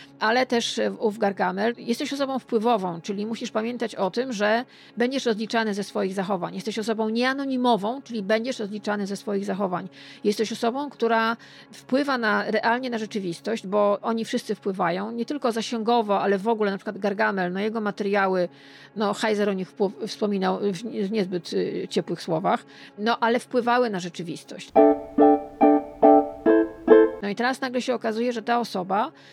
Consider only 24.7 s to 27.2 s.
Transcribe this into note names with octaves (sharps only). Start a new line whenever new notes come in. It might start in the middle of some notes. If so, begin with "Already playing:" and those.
D4 A4 E5 G5
D4 A4 E5 G5
D4 A4 E5 G5
D4 A4 E5 G5
E4 A4 C5
E4 A4 C5